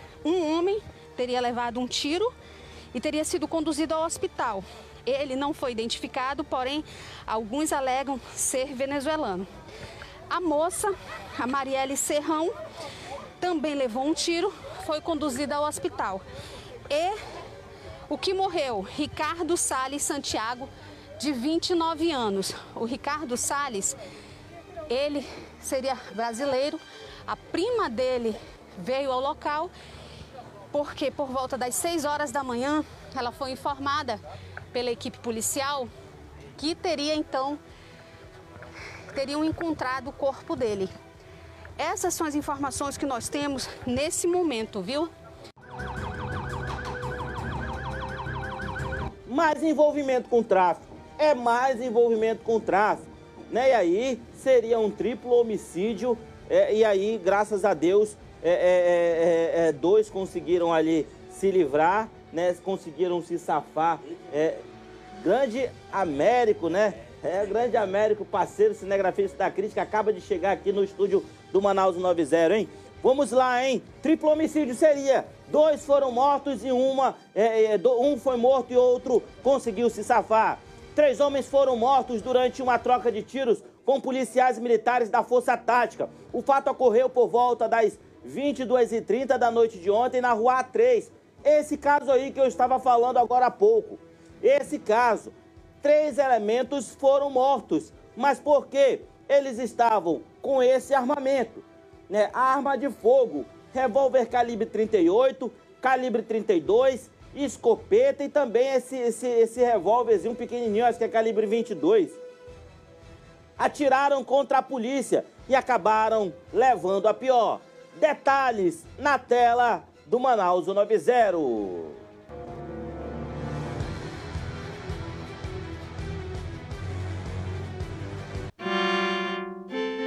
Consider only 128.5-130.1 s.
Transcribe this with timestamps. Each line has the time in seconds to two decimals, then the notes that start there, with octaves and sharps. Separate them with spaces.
128.62 F#3 G3 F4
129.70 C4 A4